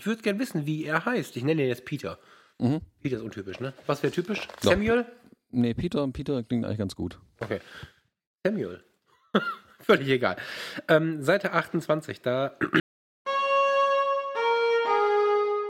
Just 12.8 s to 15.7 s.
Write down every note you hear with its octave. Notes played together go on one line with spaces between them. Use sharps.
C#5
A#4
G#4